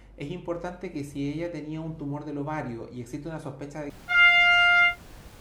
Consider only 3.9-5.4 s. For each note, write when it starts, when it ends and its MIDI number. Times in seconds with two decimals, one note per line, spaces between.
4.10 4.89 77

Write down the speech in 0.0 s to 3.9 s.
es importante que si ella tenía un tumor del ovario y existe una sospecha de